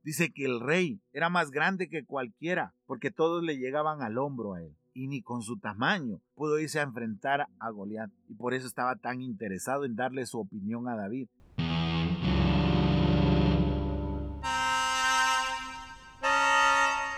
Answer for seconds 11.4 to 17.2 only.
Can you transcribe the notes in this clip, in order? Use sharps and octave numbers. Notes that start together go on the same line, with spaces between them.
E2
C#2 G2 E3 F#3
C4 A#5
C#4 D#5 A5 A#5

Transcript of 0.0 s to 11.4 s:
Dice que el rey era más grande que cualquiera porque todos le llegaban al hombro a él y ni con su tamaño pudo irse a enfrentar a Goliat y por eso estaba tan interesado en darle su opinión a David.